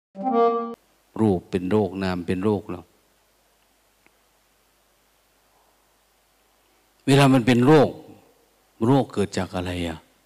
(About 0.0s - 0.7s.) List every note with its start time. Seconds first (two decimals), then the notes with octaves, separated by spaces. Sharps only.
0.17 G3
0.23 C4
0.29 A#3